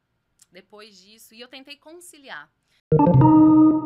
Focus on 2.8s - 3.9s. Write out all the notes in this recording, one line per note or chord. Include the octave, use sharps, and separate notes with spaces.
D#3
D4
F3
C3
D#4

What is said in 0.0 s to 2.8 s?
Depois disso, e eu tentei conciliar